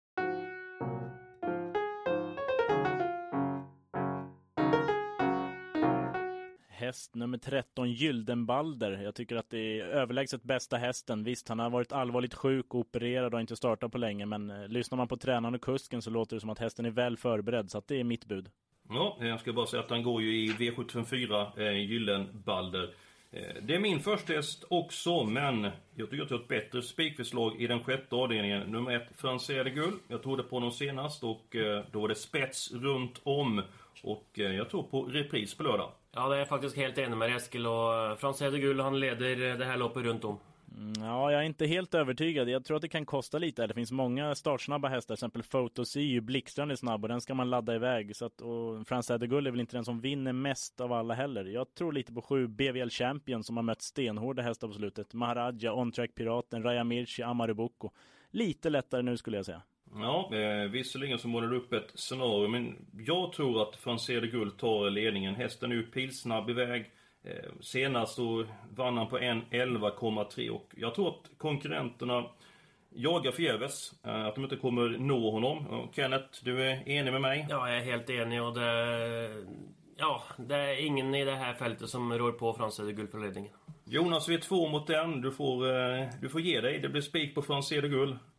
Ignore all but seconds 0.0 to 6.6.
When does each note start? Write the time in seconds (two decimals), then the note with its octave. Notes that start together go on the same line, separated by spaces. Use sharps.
0.17 G#2 F3 F#4
0.80 C2 A#2 F#3
1.42 G#2 F3 F4
1.75 G#4
2.06 G#2 F3 C5
2.37 C#5
2.48 C5
2.59 A#4
2.68 D#2 C#3 F#3 G#4
2.85 F#4
3.00 F4
3.32 F#2 C#3 F#3
3.94 F#2 C#3 F#3
4.57 D#2 C#3 F#3 D#4
4.73 A#4
4.88 G#4
5.19 C#2 C#3 F#3 F#4
5.75 D#4
5.82 C2 C3 D#3 F#3 F4
6.14 F#4